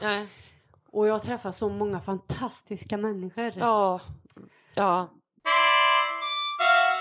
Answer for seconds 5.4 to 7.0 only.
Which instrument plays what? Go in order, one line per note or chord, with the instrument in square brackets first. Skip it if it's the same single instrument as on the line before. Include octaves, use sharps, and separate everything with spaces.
[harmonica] E4 D5 C6
D6
F#4 E5 F5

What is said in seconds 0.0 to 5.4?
Nej. Och jag träffar så många fantastiska människor. Ja. Ja.